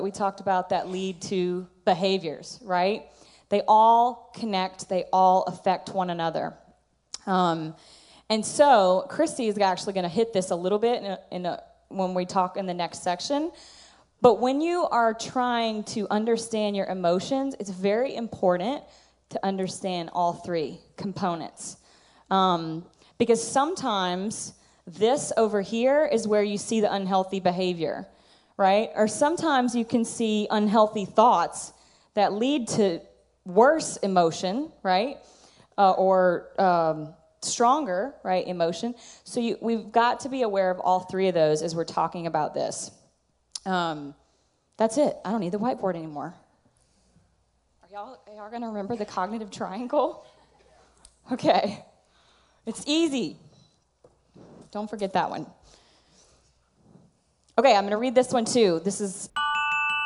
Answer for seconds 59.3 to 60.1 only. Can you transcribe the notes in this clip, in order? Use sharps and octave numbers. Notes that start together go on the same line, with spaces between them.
A5 D6 F#6 F#7
E7
E7
F#7